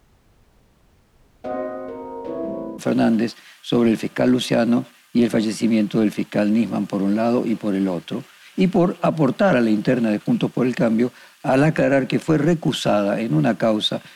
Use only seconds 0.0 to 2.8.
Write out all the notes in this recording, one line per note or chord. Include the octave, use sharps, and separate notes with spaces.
C4 F#4 C5 D#5 F#5
A#4
C4 E4 B4 C#5
G3 A3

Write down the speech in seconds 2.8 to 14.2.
Fernández sobre el fiscal Luciano y el fallecimiento del fiscal Nisman por un lado y por el otro, y por aportar a la interna de Puntos por el Cambio al aclarar que fue recusada en una causa